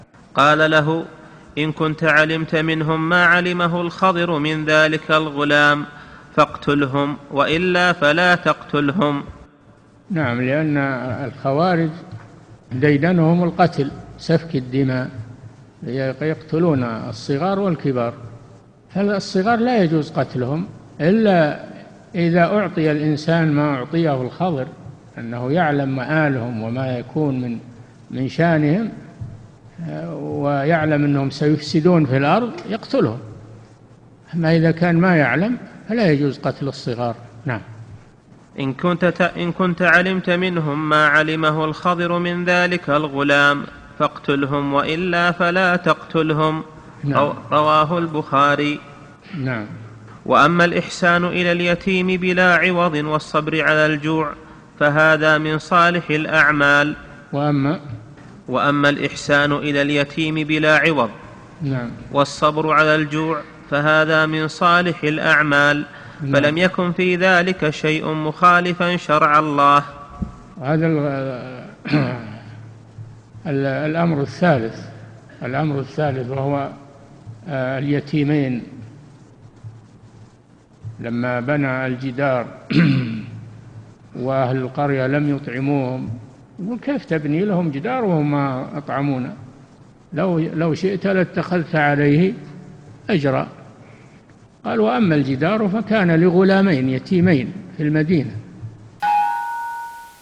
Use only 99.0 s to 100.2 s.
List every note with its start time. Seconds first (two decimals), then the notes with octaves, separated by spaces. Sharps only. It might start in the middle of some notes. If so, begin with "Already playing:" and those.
99.02 G#5 A#5 F#6